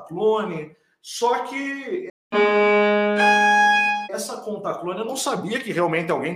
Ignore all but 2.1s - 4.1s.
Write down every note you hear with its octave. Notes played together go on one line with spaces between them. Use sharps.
G#3
G#5